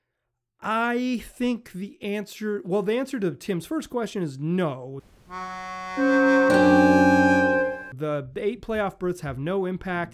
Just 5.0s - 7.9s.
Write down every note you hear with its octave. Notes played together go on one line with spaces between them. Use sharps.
F#3
C#4 C5
F#2 D4 G4 G5 G#5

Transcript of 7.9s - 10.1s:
The, eight playoff berths have no impact.